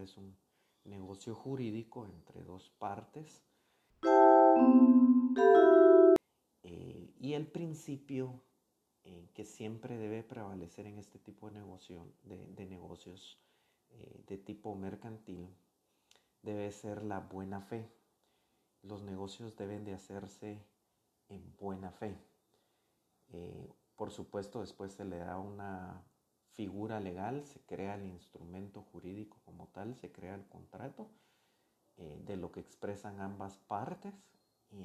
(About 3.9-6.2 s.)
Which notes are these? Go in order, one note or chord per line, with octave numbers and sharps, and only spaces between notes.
E4 G4 C5 E5 G5 A5
B3 C4
G4 A4 F5 B5
E4 F#4 G4 E5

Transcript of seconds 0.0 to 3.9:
es un negocio jurídico entre dos partes